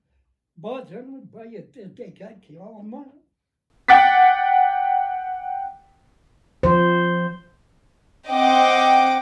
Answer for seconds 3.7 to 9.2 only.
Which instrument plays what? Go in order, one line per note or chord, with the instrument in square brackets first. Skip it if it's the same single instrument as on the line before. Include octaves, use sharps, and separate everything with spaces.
[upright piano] F#5 G5 D6 A6 B6
[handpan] F3 C5
[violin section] C4 D#5 F#5 G5 D6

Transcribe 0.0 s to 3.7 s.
بازم باید دیگه که آمد